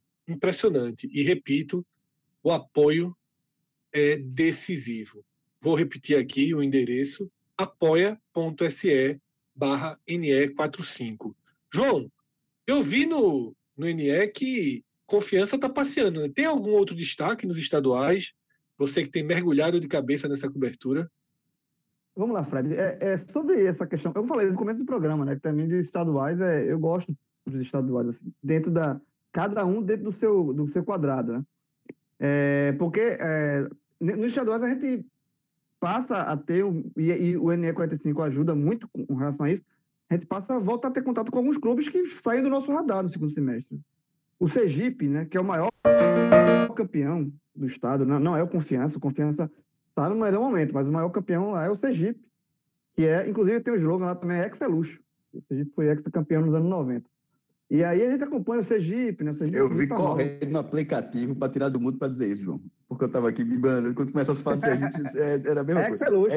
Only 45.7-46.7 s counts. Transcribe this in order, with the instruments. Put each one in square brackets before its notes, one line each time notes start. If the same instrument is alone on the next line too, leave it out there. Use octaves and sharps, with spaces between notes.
[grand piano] A#3 [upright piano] D5
[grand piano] F3
A#3
[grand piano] F3 [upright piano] D#5
[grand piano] A#3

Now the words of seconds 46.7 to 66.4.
campeão do estado, não, não é o Confiança, o Confiança está no melhor momento, mas o maior campeão lá é o Sergipe, que é, inclusive tem o slogan lá também, é Exceluxo. O Sergipe foi ex-campeão nos anos 90. E aí a gente acompanha o Sergipe, né? O Sergipe Eu vi tá mal. correndo no aplicativo para tirar do mundo para dizer isso, João. Porque eu estava aqui me banando. Quando começa a falar do Sergipe, é, era a mesma É coisa. Exceluxo, é